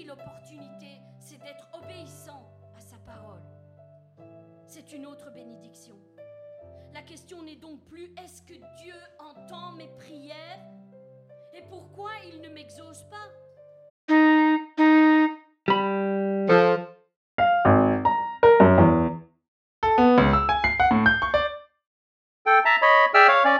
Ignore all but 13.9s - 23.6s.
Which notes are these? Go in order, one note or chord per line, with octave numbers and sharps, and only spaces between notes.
D#4
D#4
G3 B5
F3 A4
F5
G#1
A#5
A#4
F#2
E2
A4
B3
C#2
E6
G#5
C7
F#5
A2
G6
C#6
D5
A4 G5
E5 A5 A#5
C#5 D#5 B5
G#4 D5 E5 G5 E6 F6
C#5 F5
C#4 D5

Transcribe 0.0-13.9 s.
l'opportunité, c'est d'être obéissant à sa parole. C'est une autre bénédiction. La question n'est donc plus est-ce que Dieu entend mes prières? Et pourquoi il ne m'exauce pas?